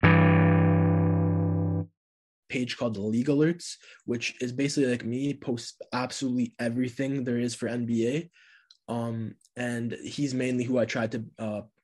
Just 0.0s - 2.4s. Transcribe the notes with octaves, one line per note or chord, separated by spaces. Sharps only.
G2 E3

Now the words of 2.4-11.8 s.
page called League Alerts, which is basically like me post absolutely everything there is for NBA um, and he's mainly who I tried to uh,